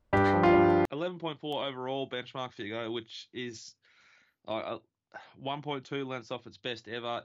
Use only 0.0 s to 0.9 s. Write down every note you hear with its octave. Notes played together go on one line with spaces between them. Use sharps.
G2 G4
F3
F4
G2